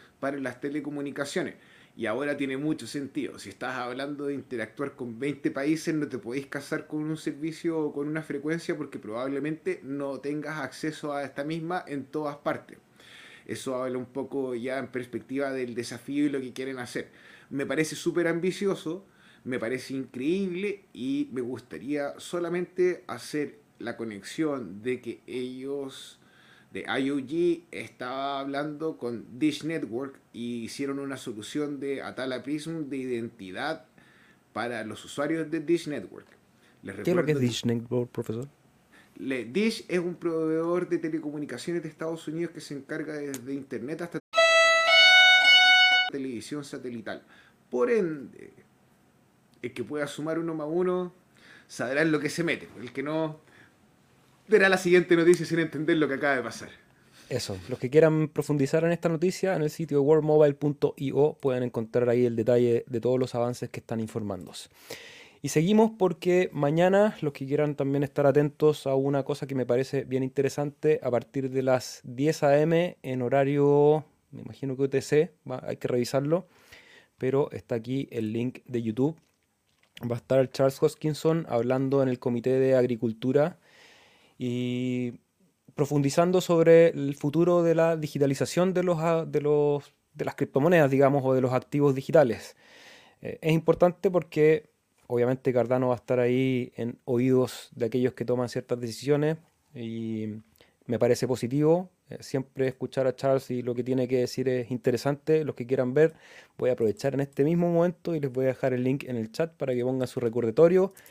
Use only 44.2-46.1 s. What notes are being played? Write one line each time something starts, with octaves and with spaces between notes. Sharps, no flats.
E5
F#5
F#5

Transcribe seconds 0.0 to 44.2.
para las telecomunicaciones. Y ahora tiene mucho sentido. Si estás hablando de interactuar con 20 países, no te podéis casar con un servicio o con una frecuencia porque probablemente no tengas acceso a esta misma en todas partes. Eso habla un poco ya en perspectiva del desafío y lo que quieren hacer. Me parece súper ambicioso, me parece increíble y me gustaría solamente hacer la conexión de que ellos de IOG estaba hablando con Dish Network y hicieron una solución de Atala Prism de identidad para los usuarios de Dish Network. ¿Qué es lo que es Dish Network, profesor? Dish es un proveedor de telecomunicaciones de Estados Unidos que se encarga desde Internet hasta